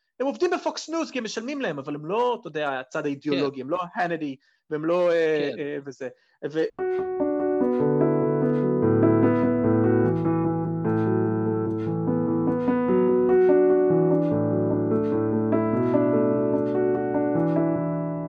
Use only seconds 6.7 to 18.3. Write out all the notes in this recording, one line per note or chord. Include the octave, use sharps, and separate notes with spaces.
F#4
F#4
D4
F#4
B3
D3
E4
D3
B3
F#3
A2
E4
B3
B3
A2
F#4
E3
E3
E3
E3
A2
F#3
F#3
A3
A2
E3
B3
E3
B3
B3
F#3
F#3
F#4
D4
F#4
E3
D4
A2
F#3
D4
A3
A2
A3
E4
B2
D4
A3
B2
D4
F#4
F#4
D4
E3
E4
E3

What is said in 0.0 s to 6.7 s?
הם עובדים בפוקס ניוז כי הם משלמים להם, אבל הם לא, אתה יודע, הצד האידיאולוגי, הם לא האניטי, והם לא... אה, כן. אה, וזה. ו-